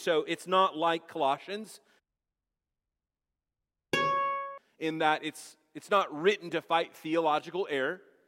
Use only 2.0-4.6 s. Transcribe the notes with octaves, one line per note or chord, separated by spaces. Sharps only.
C#5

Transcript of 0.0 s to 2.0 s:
So it's not like Colossians